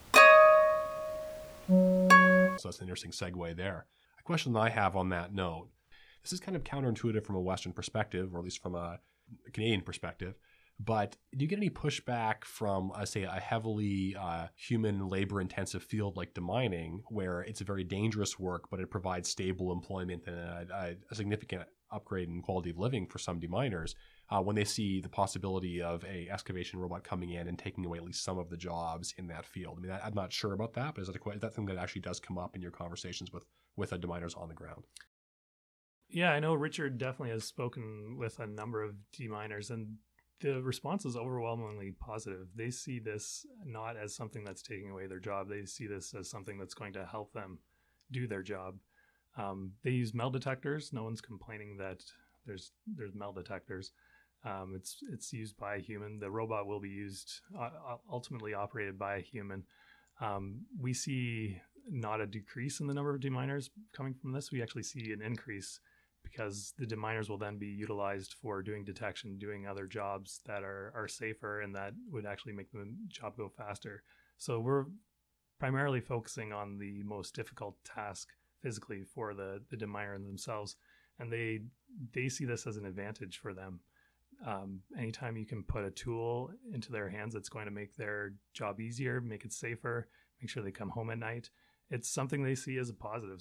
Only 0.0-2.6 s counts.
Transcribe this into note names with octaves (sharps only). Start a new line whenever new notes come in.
C#5 D#5 D#6
F#3
C#5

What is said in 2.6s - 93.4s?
So that's an interesting segue there. A question that I have on that note this is kind of counterintuitive from a Western perspective, or at least from a Canadian perspective. But do you get any pushback from, uh, say, a heavily uh, human labor intensive field like demining, where it's a very dangerous work, but it provides stable employment and a, a significant upgrade in quality of living for some deminers, uh, when they see the possibility of a excavation robot coming in and taking away at least some of the jobs in that field? I mean, I, am not sure about that, but is that, a, is that something that actually does come up in your conversations with with the deminers on the ground? Yeah, I know Richard definitely has spoken with a number of deminers, and the response is overwhelmingly positive. They see this not as something that's taking away their job. They see this as something that's going to help them do their job. Um, they use metal detectors. No one's complaining that there's there's metal detectors. Um, it's it's used by a human. The robot will be used uh, ultimately operated by a human. Um, we see not a decrease in the number of deminers coming from this. We actually see an increase because the deminers will then be utilized for doing detection, doing other jobs that are, are safer and that would actually make the job go faster. So we're primarily focusing on the most difficult task physically for the, the deminer themselves. And they they see this as an advantage for them. Um, anytime you can put a tool into their hands that's going to make their job easier, make it safer, make sure they come home at night, it's something they see as a positive.